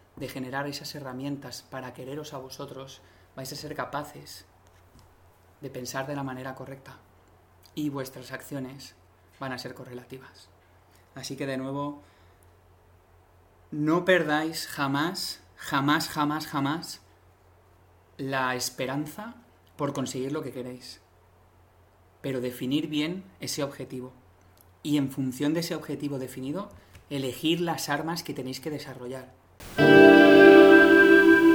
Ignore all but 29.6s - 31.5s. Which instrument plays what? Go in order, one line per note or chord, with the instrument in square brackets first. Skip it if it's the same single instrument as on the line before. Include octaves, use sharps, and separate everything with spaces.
[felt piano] D3 A#3 [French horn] G3 [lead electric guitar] E4 [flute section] G4 G6